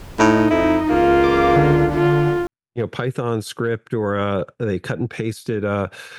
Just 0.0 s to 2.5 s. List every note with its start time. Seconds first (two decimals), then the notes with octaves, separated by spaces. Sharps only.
0.20 A2 D#4
0.51 F2 E4
0.90 C#2 A#3 F4
1.24 D6
1.56 D3
1.93 F4